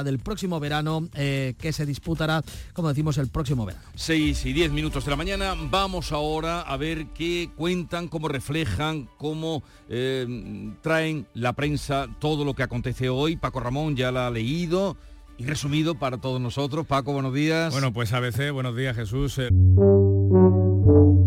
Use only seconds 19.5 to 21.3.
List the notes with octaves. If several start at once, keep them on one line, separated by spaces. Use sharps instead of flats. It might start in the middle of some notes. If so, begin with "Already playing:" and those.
Already playing: F#2
G2 G3
F#3
F#2 D3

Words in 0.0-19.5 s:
del próximo verano eh, que se disputará, como decimos, el próximo verano. 6 y 10 minutos de la mañana. Vamos ahora a ver qué cuentan, cómo reflejan, cómo eh, traen la prensa todo lo que acontece hoy. Paco Ramón ya la ha leído y resumido para todos nosotros. Paco, buenos días. Bueno, pues ABC, buenos días Jesús, eh,